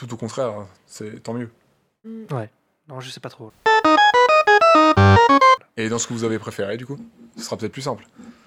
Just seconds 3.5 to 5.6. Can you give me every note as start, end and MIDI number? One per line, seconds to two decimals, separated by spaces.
3.66 3.79 69
3.85 3.95 63
3.97 4.10 80
4.14 4.26 71
4.29 4.41 75
4.47 4.57 68
4.61 4.74 76
4.75 4.92 63
4.97 5.16 43
5.16 5.27 70
5.29 5.37 61
5.41 5.54 72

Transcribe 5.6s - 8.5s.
Là. Et dans ce que vous avez préféré, du coup Ce sera peut-être plus simple.